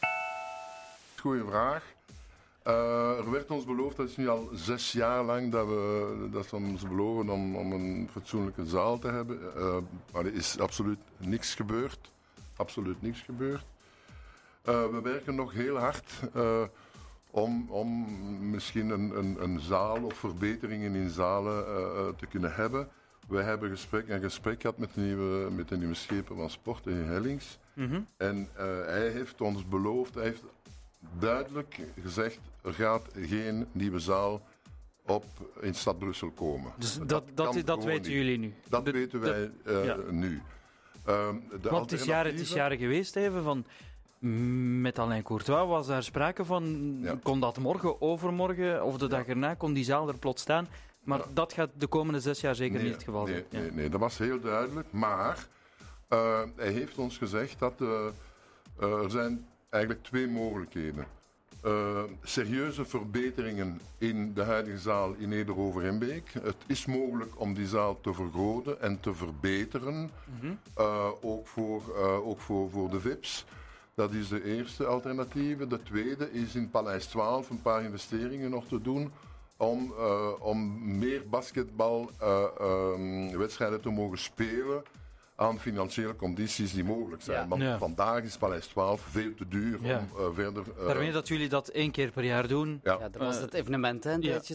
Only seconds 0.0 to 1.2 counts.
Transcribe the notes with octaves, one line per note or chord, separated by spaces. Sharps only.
E5 F#5 A5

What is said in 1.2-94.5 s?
goede vraag. Eh, er werd ons beloofd, dat is nu al zes jaar lang, dat, we, dat ze ons beloven om, om een fatsoenlijke zaal te hebben. Eh, maar er is absoluut niks gebeurd. Absoluut niks gebeurd. Eh, we werken nog heel hard eh, om, om misschien een, een, een zaal of verbeteringen in zalen eh, eh, te kunnen hebben. We hebben gesprek, een gesprek gehad met de nieuwe, met de nieuwe schepen van sport in Hellings. Mhm. En eh, hij heeft ons beloofd, hij heeft duidelijk gezegd, er gaat geen nieuwe zaal op in stad Brussel komen. Dus dat, dat, dat, weten niet. jullie nu? Dat De- weten de- wij eh, ja. nu. De Want het is, jaren, het is jaren geweest even van... mm, Met Alain Courtois was daar sprake van. Ja. Kon dat morgen, overmorgen of de dag erna, kon die zaal er plots staan. Maar dat gaat de komende zes jaar zeker Nee, niet het geval nee, zijn. Ja. Nee, nee, dat was heel duidelijk. Maar eh, hij heeft ons gezegd dat eh, eh, er zijn eigenlijk twee mogelijkheden. Serieuze verbeteringen in de huidige zaal in Nederover-Inbeek. Het is mogelijk om die zaal te vergroten en te verbeteren. Eh, ook voor, ook voor, voor de VIP's. Dat is de eerste alternatieve. De tweede is in Paleis 12 een paar investeringen nog te doen om, eh, om meer basketbalwedstrijden te mogen spelen aan financiële condities die mogelijk zijn. Ja. Want Ja. vandaag is Paleis 12 veel te duur Ja. om eh, verder... eh, Daarmee dat jullie dat één keer per jaar doen. ja. Ja, dat was Eh, het evenement, hè, een ja. tijdje